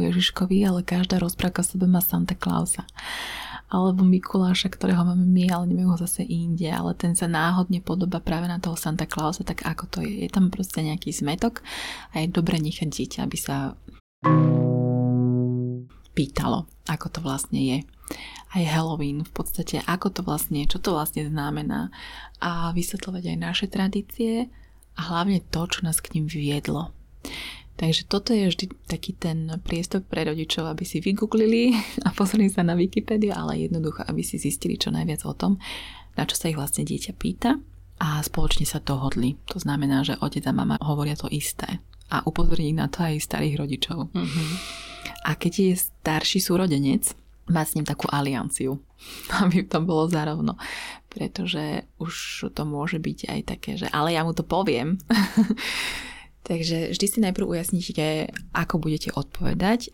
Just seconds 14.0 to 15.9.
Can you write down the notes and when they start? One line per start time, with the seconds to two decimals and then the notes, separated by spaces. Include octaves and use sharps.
14.24 B2 D#3 D#4